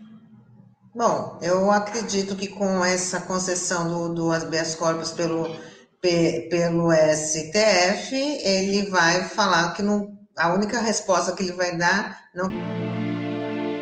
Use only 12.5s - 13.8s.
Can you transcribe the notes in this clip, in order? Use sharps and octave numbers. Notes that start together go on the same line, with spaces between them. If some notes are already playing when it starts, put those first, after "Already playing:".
Already playing: A#2 F3 A3 D4
A3 D4 F4